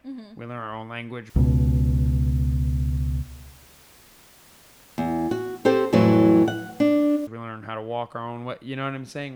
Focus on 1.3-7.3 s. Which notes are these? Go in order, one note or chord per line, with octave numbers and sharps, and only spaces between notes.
C#2 B2
E2
F#4
C4 G4 A4 C5
F2 A2 E3 F#3
F#5
D4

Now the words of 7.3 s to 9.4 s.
We learn how to walk our own way. You know what I'm saying?